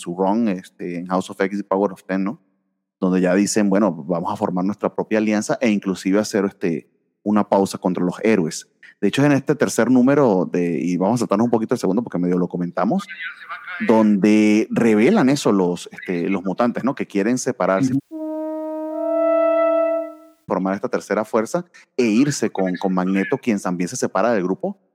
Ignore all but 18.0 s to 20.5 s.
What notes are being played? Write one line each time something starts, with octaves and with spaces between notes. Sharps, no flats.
D#4
E5